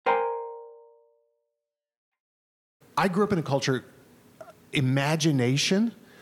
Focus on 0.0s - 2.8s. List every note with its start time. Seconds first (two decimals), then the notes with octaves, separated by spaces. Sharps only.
0.06 A#4 C5 D5 G5 G#5 A#5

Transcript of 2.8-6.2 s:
I grew up in a culture. Imagination